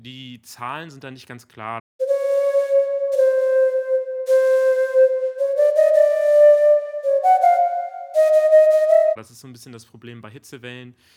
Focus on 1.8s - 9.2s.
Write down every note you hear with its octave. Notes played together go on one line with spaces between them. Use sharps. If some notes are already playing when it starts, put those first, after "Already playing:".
C5
C#5
C#5
C5
C5
C#5
D5
D#5
D5
C#5
F#5
F5
D#5
D#5
D#5
D#5
E5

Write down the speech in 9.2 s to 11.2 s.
Das ist so ein bisschen das Problem bei Hitzewellen,